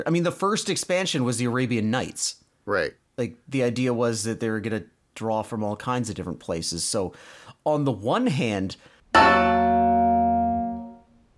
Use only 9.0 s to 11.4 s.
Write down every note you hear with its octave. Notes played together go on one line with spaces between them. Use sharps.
E2 F#3 A#3 A5 E6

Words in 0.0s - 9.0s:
I mean, the first expansion was the Arabian Nights. right. Like the idea was that they were going to draw from all kinds of different places. So, on the one hand,